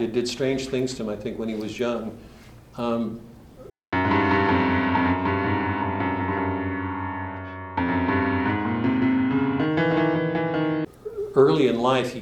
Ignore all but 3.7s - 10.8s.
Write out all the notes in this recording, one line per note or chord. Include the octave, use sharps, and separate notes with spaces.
F#2
G#2
G2
G2
F2
F2
F#2
G2
G#2
G#2
G2
F#2
F#2
G2
F#2
F2
F#2
G2
G#2
A#2
C3
C3
C#3
D#3
E3
D#3
E3
E3
E3
D#3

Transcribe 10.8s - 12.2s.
early in life, he